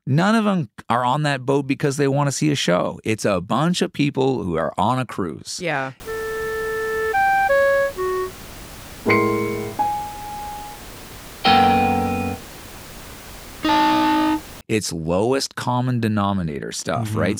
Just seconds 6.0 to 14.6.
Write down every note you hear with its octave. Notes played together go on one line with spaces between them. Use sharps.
A4
G5
C#5
F#4
A2 G#3 A#4 C6 C7 C#7
G#5
F#2 A#3 B3 A4 A#4 G5
D#4 A5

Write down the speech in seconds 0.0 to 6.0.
none of them are on that boat because they want to see a show it's a bunch of people who are on a cruise yeah.